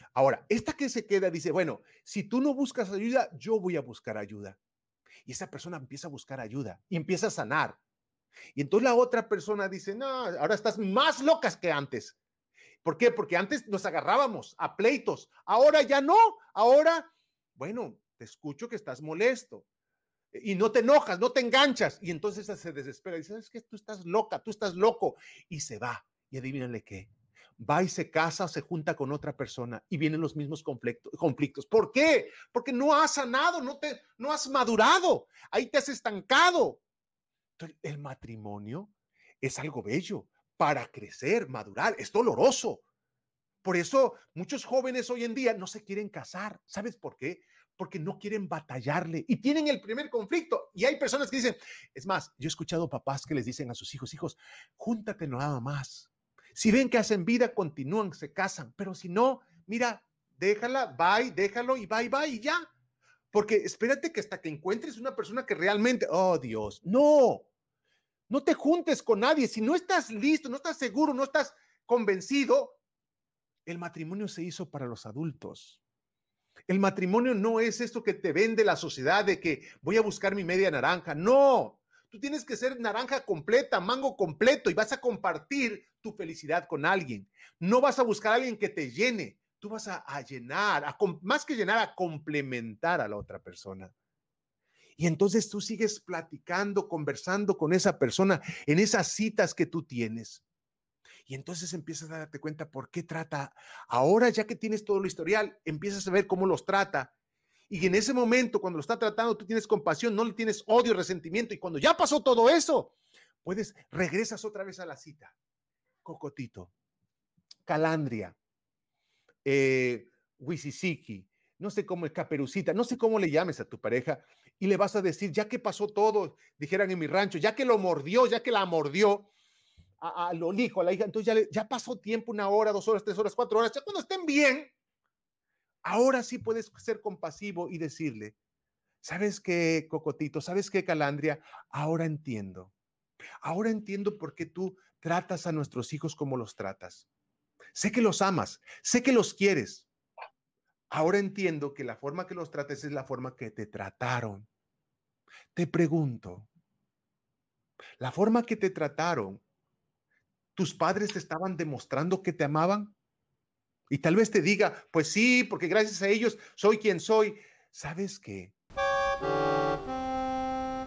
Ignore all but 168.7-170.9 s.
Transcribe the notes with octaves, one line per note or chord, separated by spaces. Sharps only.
C#5 G5 D6
D3 E3 C#4 G4
C4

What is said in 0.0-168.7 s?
Ahora, esta que se queda dice, bueno, si tú no buscas ayuda, yo voy a buscar ayuda. Y esa persona empieza a buscar ayuda y empieza a sanar. Y entonces la otra persona dice, no, ahora estás más locas que antes. ¿Por qué? Porque antes nos agarrábamos a pleitos, ahora ya no, ahora, bueno, te escucho que estás molesto y no te enojas, no te enganchas. Y entonces se desespera y dice, es que tú estás loca, tú estás loco. Y se va. Y adivínale qué. Va y se casa, se junta con otra persona y vienen los mismos conflictos. ¿Por qué? Porque no has sanado, no, te, no has madurado. Ahí te has estancado el matrimonio es algo bello para crecer, madurar, es doloroso. Por eso muchos jóvenes hoy en día no se quieren casar. ¿Sabes por qué? Porque no quieren batallarle y tienen el primer conflicto. Y hay personas que dicen, es más, yo he escuchado papás que les dicen a sus hijos, hijos, júntate nada más. Si ven que hacen vida, continúan, se casan. Pero si no, mira, déjala, bye, déjalo y bye, bye y ya. Porque espérate que hasta que encuentres una persona que realmente, oh Dios, no, no te juntes con nadie. Si no estás listo, no estás seguro, no estás convencido, el matrimonio se hizo para los adultos. El matrimonio no es esto que te vende la sociedad de que voy a buscar mi media naranja. No, tú tienes que ser naranja completa, mango completo y vas a compartir tu felicidad con alguien. No vas a buscar a alguien que te llene tú vas a, llenar, a, más que llenar, a complementar a la otra persona. Y entonces tú sigues platicando, conversando con esa persona en esas citas que tú tienes. Y entonces empiezas a darte cuenta por qué trata. Ahora ya que tienes todo el historial, empiezas a ver cómo los trata. Y en ese momento, cuando lo está tratando, tú tienes compasión, no le tienes odio, resentimiento. Y cuando ya pasó todo eso, puedes, regresas otra vez a la cita. Cocotito, Calandria, eh, no sé cómo es Caperucita, no sé cómo le llames a tu pareja y le vas a decir, ya que pasó todo, dijeran en mi rancho, ya que lo mordió, ya que la mordió, a, lo hijo, a la hija, entonces ya, ya pasó tiempo, una hora, dos horas, tres horas, cuatro horas, ya cuando estén bien, ahora sí puedes ser compasivo y decirle, ¿sabes qué, Cocotito? ¿Sabes qué, Calandria? Ahora entiendo. Ahora entiendo por qué tú tratas a nuestros hijos como los tratas. Sé que los amas, sé que los quieres. Ahora entiendo que la forma que los trates es la forma que te trataron. Te pregunto, la forma que te trataron, ¿tus padres te estaban demostrando que te amaban? Y tal vez te diga, pues sí, porque gracias a ellos soy quien soy. ¿Sabes qué?